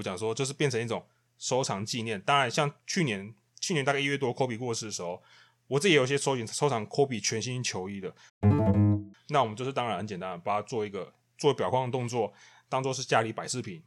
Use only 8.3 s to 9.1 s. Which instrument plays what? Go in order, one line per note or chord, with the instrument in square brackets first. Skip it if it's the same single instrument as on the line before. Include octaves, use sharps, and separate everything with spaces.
[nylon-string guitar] G#2
D3
A2
G2
G#2